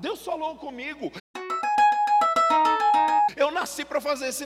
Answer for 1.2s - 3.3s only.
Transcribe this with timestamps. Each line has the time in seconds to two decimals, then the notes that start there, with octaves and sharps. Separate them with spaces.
1.35 F#4
1.50 E5
1.63 G#5
1.78 G#5
1.92 G#5
2.07 G#5
2.21 E5
2.36 E5
2.50 D#4
2.65 A4
2.80 G#5
2.94 D#4
3.08 G#5